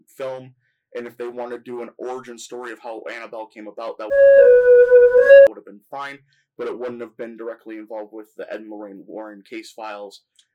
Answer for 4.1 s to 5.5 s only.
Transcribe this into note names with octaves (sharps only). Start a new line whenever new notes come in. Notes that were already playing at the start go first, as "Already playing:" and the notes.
Already playing: C#5
B4
C#5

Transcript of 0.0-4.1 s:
film, and if they wanted to do an origin story of how Annabelle came about, that